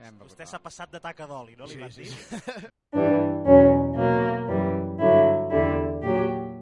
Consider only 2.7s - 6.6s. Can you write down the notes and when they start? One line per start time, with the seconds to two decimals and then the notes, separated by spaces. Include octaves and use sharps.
2.94 G2 E3 G3 D4
3.45 E2 B2 F#3 C#4
3.96 B2 F#3 A#3
4.48 F#2 E3 G3
4.99 G2 D3 F#3 E4
5.50 E2 D3 G3 E4
6.02 A#2 F#3 G4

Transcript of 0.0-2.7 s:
Vostè s'ha passat de taca d'oli, no? Li Sí, sí, dir? sí.